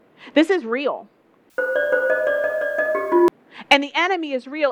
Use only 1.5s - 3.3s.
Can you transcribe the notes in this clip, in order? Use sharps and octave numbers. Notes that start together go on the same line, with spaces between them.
C5
D5
C5
D#5
D5
D#5
D5
D#5
G4
F4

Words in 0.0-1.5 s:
This is real.